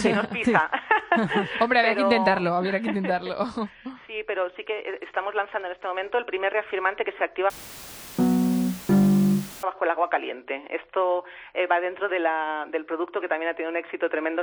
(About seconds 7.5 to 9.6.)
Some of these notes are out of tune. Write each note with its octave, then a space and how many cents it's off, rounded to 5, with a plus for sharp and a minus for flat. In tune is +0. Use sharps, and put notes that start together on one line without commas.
F#3 +0 B3 -5
D3 +0 G3 +0 F4 -5